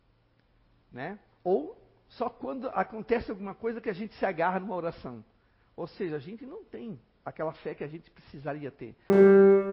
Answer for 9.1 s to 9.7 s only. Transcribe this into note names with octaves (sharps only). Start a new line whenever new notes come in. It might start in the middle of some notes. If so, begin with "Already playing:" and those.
Already playing: G3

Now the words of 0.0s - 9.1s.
Né? Ou só quando acontece alguma coisa que a gente se agarra numa oração. Ou seja, a gente não tem aquela fé que a gente precisaria ter.